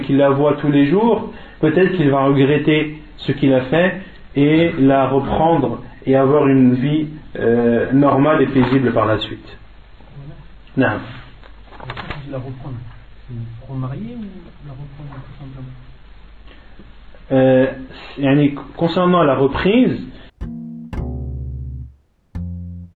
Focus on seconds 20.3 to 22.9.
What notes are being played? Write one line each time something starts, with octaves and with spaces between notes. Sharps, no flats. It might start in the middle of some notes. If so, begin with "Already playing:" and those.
E3 A#3
C#2 B2
F2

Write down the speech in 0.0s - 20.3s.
qu'il la voit tous les jours peut-être qu'il va regretter ce qu'il a fait et la reprendre et avoir une vie euh, normale et paisible par la suite. Non. la reprendre ou la reprendre tout simplement? Euh, concernant la reprise,